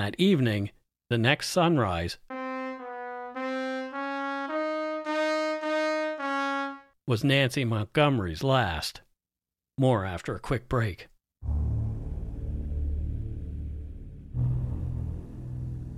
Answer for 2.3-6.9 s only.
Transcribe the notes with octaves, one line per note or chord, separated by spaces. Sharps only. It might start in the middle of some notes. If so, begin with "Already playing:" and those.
Already playing: C4
B3
C4
C#4
D#4
D#4
D#4
C#4